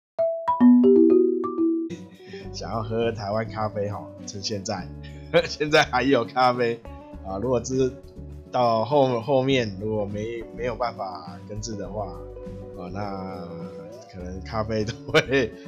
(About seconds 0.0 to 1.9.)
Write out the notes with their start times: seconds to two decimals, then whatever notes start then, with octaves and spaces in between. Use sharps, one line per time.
0.19 E5
0.48 B5
0.61 B3
0.84 G4
0.96 E4
1.10 F#4
1.44 D6
1.58 E4